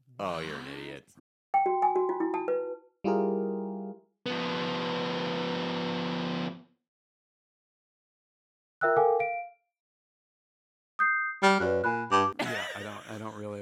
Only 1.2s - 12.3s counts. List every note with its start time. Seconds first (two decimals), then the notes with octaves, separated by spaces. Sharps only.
1.54 G5
1.66 F#4
1.82 G#5
1.96 F#4
2.09 F4
2.20 E4
2.34 A5
2.48 B4
3.04 G3 E4 F4 G4 G#4 A#4
4.26 F3 B3
8.81 F4 A#4 E5 G5 E6 F#6
8.97 A4 A#4 F5 G5 G#5 D6
9.19 F5 D7
10.99 D#6 G6 C7
11.43 G3 F6
11.60 F#2 B4 D5 F#6
11.84 A#2 G#5 B5 F#6
12.12 G2 D6